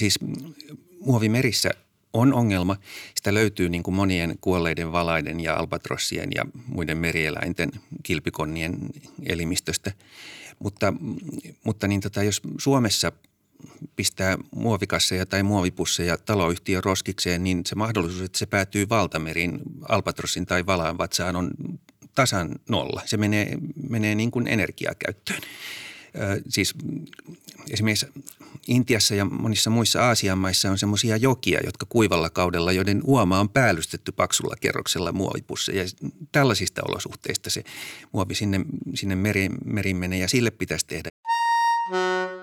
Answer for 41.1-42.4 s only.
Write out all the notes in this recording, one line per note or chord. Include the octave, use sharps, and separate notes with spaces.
A#5
F#3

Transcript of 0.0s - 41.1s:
siis muovimerissä on ongelma. Sitä löytyy niin kuin monien kuolleiden valaiden ja albatrossien ja muiden merieläinten kilpikonnien elimistöstä. Mutta, mutta niin tota, jos Suomessa pistää muovikasseja tai muovipusseja taloyhtiön roskikseen, niin se mahdollisuus, että se päätyy valtameriin, albatrossin tai valaan vatsaan on tasan nolla. Se menee, menee niin kuin energiakäyttöön siis esimerkiksi Intiassa ja monissa muissa Aasian maissa on semmoisia jokia, jotka kuivalla kaudella, joiden uoma on päällystetty paksulla kerroksella muovipusseja. Ja tällaisista olosuhteista se muovi sinne, sinne meriin, meriin menee ja sille pitäisi tehdä